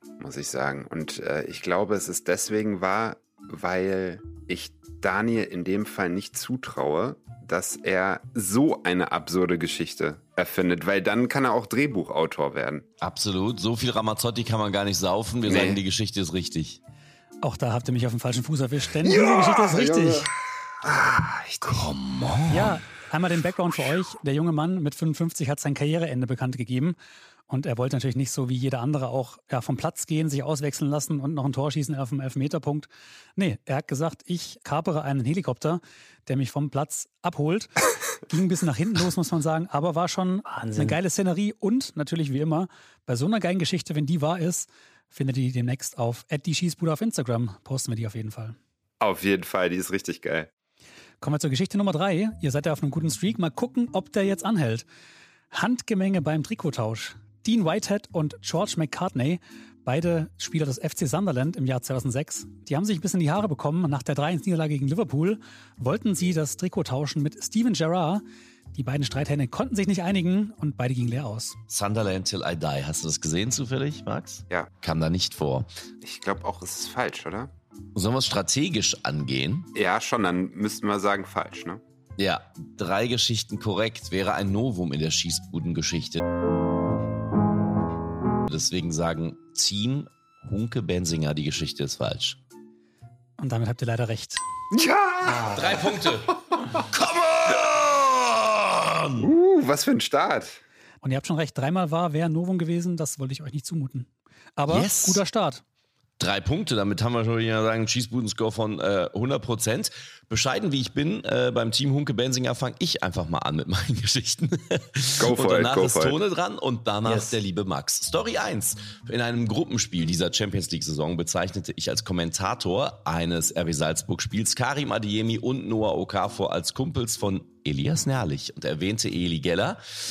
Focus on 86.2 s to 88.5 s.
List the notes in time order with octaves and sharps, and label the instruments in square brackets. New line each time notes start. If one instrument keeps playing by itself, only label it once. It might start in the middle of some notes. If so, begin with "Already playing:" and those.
Already playing: [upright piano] F2 C5
E3 A3
A1
G#2 E3 G#3
E2
B2 G#3